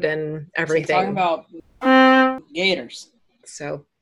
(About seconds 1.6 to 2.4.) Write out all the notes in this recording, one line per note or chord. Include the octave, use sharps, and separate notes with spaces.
C4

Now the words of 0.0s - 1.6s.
and everything. So talking about